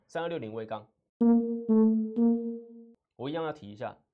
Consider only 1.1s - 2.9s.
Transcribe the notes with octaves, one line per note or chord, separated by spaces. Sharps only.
A#3
A3
A#3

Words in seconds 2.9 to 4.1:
我一样要提一下。